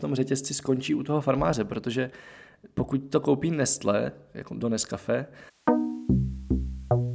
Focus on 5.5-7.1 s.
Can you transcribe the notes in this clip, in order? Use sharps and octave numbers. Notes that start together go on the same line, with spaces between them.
B3 D#4
C2
C2
B2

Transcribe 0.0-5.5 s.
tom řetězci skončí u toho farmáře, protože pokud to koupí Nestle, jako do Nescafe,